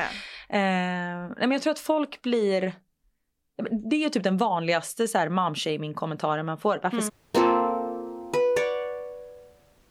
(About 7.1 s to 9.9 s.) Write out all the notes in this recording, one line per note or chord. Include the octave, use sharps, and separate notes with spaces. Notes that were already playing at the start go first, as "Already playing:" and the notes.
A#3 C4 F4 A4
B4
C#5 D5 F#5